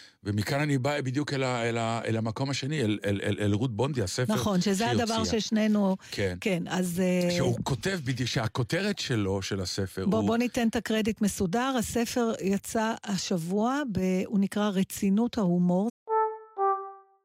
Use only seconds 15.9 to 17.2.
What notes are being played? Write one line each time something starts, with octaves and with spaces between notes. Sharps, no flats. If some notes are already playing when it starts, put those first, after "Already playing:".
A4
G4